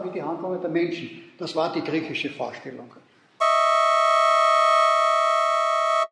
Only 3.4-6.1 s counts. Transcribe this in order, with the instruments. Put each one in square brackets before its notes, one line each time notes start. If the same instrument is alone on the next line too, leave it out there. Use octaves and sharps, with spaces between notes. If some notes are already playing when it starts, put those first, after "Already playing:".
[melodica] D#5 E5 C#6